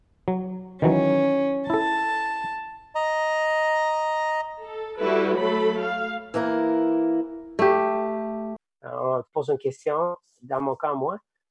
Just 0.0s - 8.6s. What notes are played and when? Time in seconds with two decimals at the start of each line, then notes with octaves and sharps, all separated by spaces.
0.28 F#3
0.82 D#3 E3 F#3 C#4
1.70 E4 A4 A5
2.95 D#5 A#5
4.63 A4
4.99 G3 E4 F#4 A4 B4
5.37 F#3 A3 A4 B5
5.80 F5
6.34 E3 A#3 E4 A#4
7.59 A3 G4